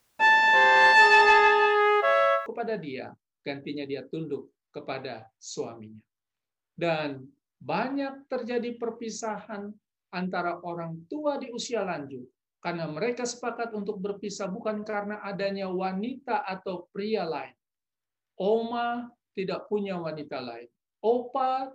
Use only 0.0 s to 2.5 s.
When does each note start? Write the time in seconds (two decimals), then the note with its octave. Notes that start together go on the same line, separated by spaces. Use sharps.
0.21 A5
0.54 G4 C5
0.99 G#4
2.02 C#5 E5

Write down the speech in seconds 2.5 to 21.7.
kepada dia, gantinya dia tunduk kepada suaminya. Dan banyak terjadi perpisahan antara orang tua di usia lanjut karena mereka sepakat untuk berpisah bukan karena adanya wanita atau pria lain, Oma tidak punya wanita lain. Opa